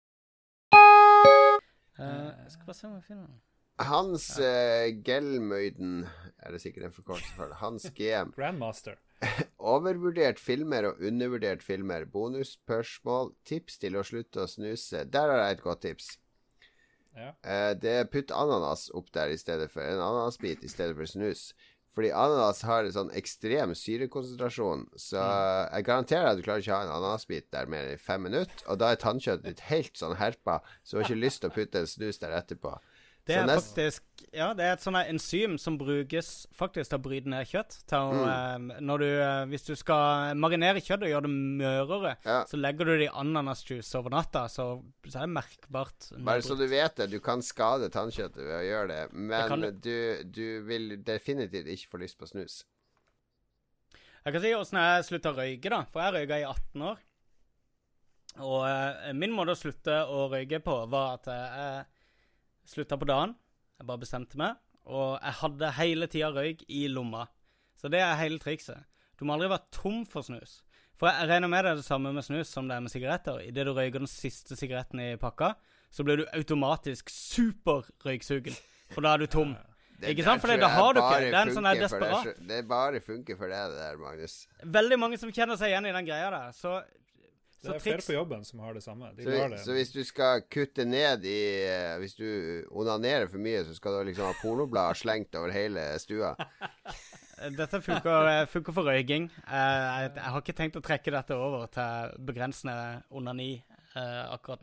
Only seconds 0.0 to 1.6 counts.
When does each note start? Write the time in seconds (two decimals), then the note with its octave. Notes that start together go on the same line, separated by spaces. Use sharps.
0.73 G#4 G#5
1.25 C#5